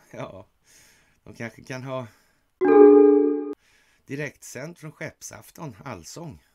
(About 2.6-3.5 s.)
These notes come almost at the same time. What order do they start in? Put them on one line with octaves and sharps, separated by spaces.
F#4 D4 A4 G#4